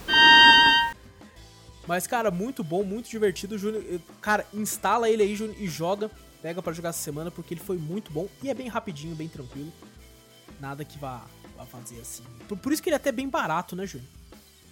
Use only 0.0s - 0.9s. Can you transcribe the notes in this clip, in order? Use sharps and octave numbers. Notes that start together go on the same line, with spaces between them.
A#5 G6